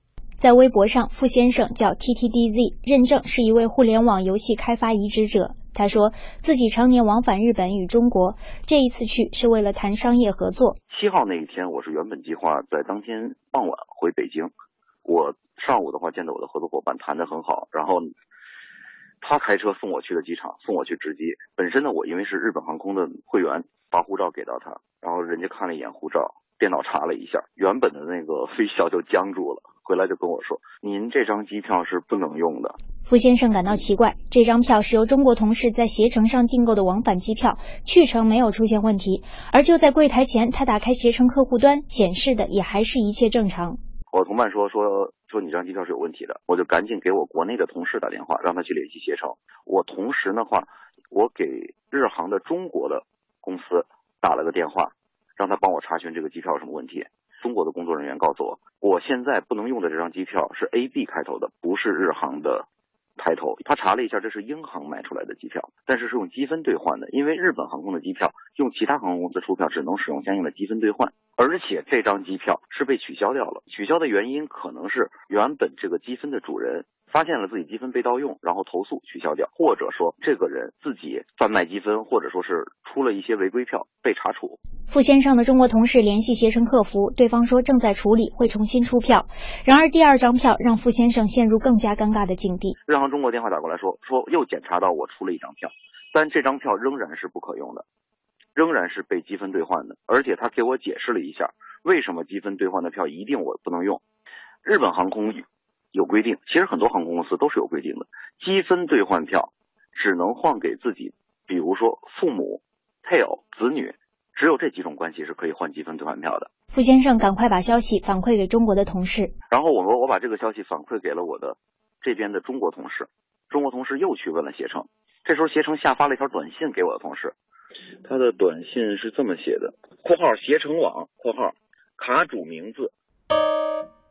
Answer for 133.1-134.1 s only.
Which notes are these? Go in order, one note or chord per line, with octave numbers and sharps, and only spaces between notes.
D#4 C#5 D5